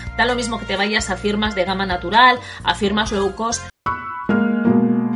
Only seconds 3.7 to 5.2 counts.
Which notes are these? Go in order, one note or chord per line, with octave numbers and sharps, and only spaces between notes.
B5 C#6 E6 F#6
G#3 A#3 F6
B2 G#3 A#3